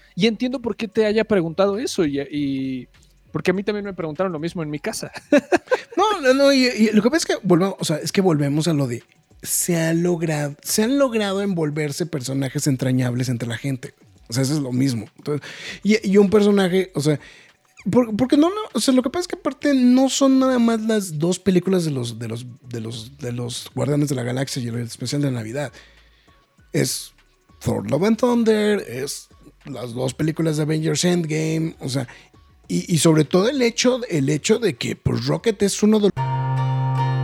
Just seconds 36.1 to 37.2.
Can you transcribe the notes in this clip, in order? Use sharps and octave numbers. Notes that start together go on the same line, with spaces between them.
C3 F4 A#4 D5
F4 A#4 D5
F4 A#4 D5